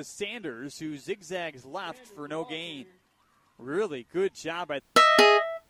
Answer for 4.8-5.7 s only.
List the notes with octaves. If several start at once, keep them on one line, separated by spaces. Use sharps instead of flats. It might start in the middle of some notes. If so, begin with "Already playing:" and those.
D#5 E5
G#4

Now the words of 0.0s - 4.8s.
Sanders, who zigzags left for no gain. Really good job by